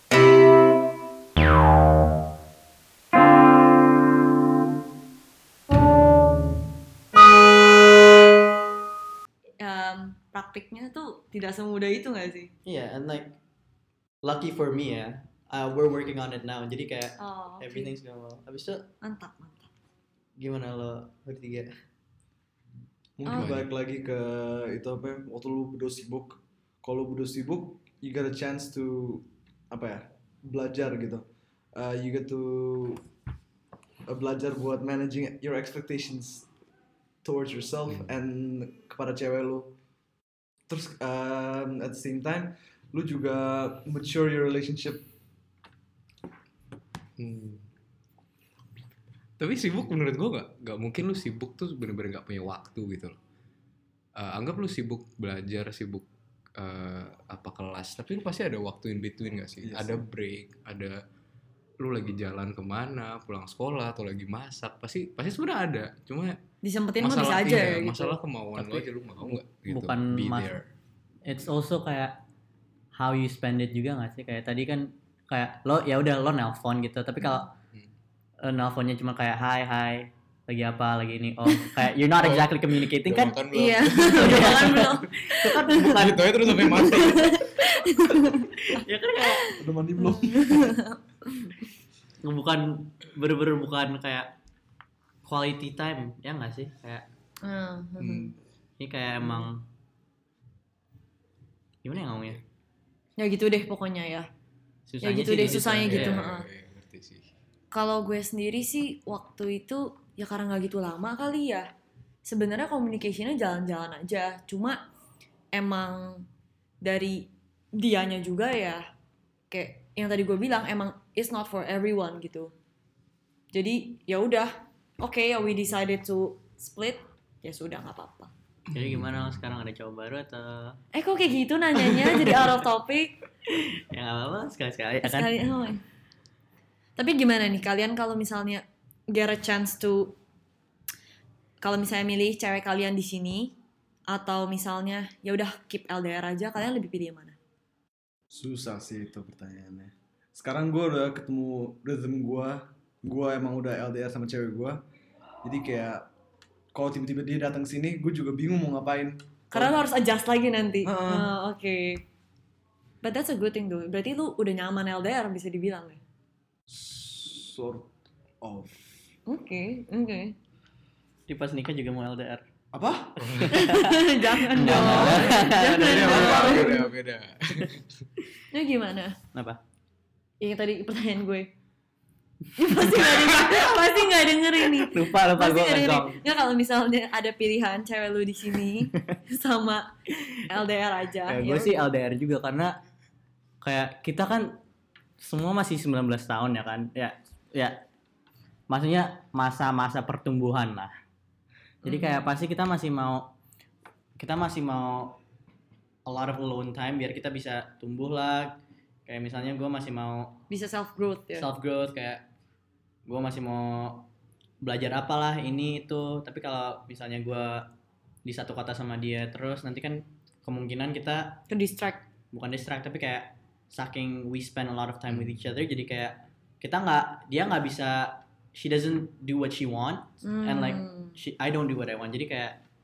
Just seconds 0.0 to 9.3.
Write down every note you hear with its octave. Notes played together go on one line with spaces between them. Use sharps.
C3 E4
D#2
D3 C4 F4
D#2 A2 C#3 C#4 D4
G#3 B4 D#6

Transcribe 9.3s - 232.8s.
em, praktiknya tuh tidak semudah itu nggak sih Iya, and like lucky for me ya, uh, we're working on it now. Jadi kayak oh, oke. everything's going well. Habis itu mantap mantap gimana lo bertiga? Mungkin Oh. balik lagi ke itu apa ya, waktu lu berdua sibuk. Kalau lu berdua sibuk, you got a chance to apa ya belajar gitu. Uh, you get to uh, belajar buat managing your expectations towards yourself and kepada cewek lu. Terus um, at the same time, lu juga mature your relationship. Hmm. Tapi sibuk menurut gue gak, gak mungkin lu sibuk tuh bener-bener gak punya waktu gitu loh. Eh, anggap lu sibuk belajar, sibuk eh, apa kelas, tapi lu pasti ada waktu in between gak sih? Iya ada break, ada lu lagi jalan ke mana, pulang sekolah atau lagi masak, pasti pasti sebenarnya ada. Cuma disempetin mah bisa aja iya, ya gitu masalah kemauan lu Tapi aja lu mau nggak gitu. bukan be there. It's also kayak how you spend it juga gak sih? Kayak tadi kan kayak lo ya udah lo nelpon gitu, tapi kalau Hmm. eh, nelponnya cuma kayak hi hi lagi apa lagi ini oh kayak you're not exactly communicating kan belum? iya udah makan belum itu kan bukan gitu aja terus sampai mati. ya kan kayak Udah mandi belum? bukan bener-bener bukan kayak quality time ya nggak sih kayak hmm. Hmm. ini kayak emang gimana ya ngomongnya ya gitu deh pokoknya ya susahnya gitu sih deh, susahnya gitu, Iya, heeh. iya, ngerti sih. Kalau gue sendiri sih waktu itu ya karena nggak gitu lama kali ya. Sebenarnya communication-nya jalan-jalan aja. Cuma emang dari dianya juga ya kayak yang tadi gue bilang emang it's not for everyone gitu. Jadi ya udah, oke ya we decided to split. Ya sudah nggak apa-apa. Jadi gimana lo sekarang ada cowok baru atau Eh kok kayak gitu nanyanya jadi out of topic. ya nggak apa-apa sekali-sekali ya kan Sekali, oh. Tapi gimana nih kalian kalau misalnya get a chance to kalau misalnya milih cewek kalian di sini atau misalnya ya udah keep LDR aja kalian lebih pilih yang mana? Susah sih itu pertanyaannya. Sekarang gue udah ketemu rhythm gue. Gue emang udah LDR sama cewek gue. Jadi kayak kalau tiba-tiba dia datang sini, gue juga bingung mau ngapain. Karena lo harus adjust lagi nanti. Heeh. Oh, Oke. But that's a good thing though. Berarti lu udah nyaman LDR bisa dibilang ya. Sort of. Oke, oke. di pas nikah juga mau LDR Apa? Jangan dong. Jangan dong. beda, beda. Ini gimana? apa Yang tadi pertanyaan gue. pasti gak denger, pasti gak denger ini. lupa lupa Pasti gue gak denger. ngegong Nggak kalau misalnya ada pilihan cewek lu di sini sama LDR aja. ya, ya gue sih. LDR juga karena kayak kita kan semua masih 19 tahun ya kan ya ya maksudnya masa-masa pertumbuhan lah jadi kayak pasti kita masih mau kita masih mau a lot of alone time biar kita bisa tumbuh lah kayak misalnya gue masih mau bisa self growth ya. self growth kayak gue masih mau belajar apalah ini itu tapi kalau misalnya gue di satu kota sama dia terus nanti kan kemungkinan kita Ke distract. bukan distract tapi kayak saking we spend a lot of time with each other jadi kayak kita nggak dia nggak bisa she doesn't do what she want and like Hmm. she I don't do what I want jadi kayak